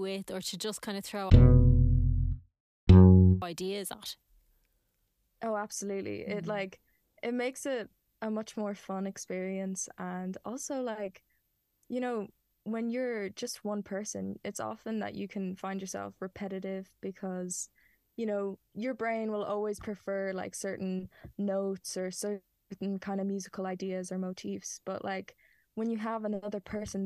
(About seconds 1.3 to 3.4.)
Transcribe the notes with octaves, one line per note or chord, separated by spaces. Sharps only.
F1 B2
F#2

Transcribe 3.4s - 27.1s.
ideas at? Oh, absolutely. Mm-hmm. It like it makes it a much more fun experience and also like you know when you're just one person it's often that you can find yourself repetitive because you know your brain will always prefer like certain notes or certain kind of musical ideas or motifs but like when you have another person